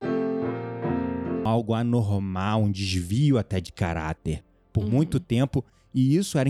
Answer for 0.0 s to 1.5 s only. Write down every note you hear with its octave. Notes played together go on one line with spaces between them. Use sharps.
C3 F3 A3 G4
A#2 F3 A#3
F2 C3 F3 A#3
C3 F3 A3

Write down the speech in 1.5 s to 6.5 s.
algo anormal, um desvio até de caráter, por Uhum. muito tempo, e isso era